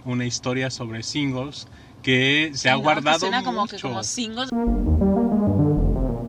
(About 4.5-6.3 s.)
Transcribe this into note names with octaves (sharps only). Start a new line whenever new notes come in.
A#3
G1
D#2
G3
A#3
G#3
G2
D3
F1
C3
A#2